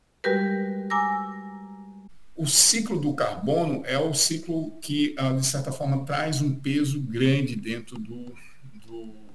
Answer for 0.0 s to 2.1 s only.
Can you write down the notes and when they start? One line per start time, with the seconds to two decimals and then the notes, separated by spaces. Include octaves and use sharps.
0.24 G3 G#3 F#4 G4 A#4 B4
0.90 G#5 A#5 D6 E6 A#6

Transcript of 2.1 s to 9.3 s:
O ciclo do carbono é o ciclo que, uh, de certa forma, traz um peso grande dentro do, do,